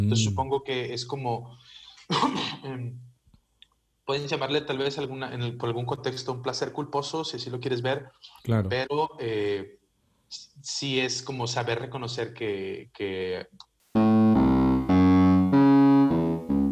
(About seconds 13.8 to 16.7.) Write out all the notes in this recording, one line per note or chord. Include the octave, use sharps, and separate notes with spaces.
A2
C2
F#2
C#3
E2
C#2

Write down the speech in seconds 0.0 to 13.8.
Entonces supongo que es como... Pueden llamarle tal vez alguna, en el, por algún contexto un placer culposo, si así lo quieres ver. Claro. Pero eh, sí es como saber reconocer que, que,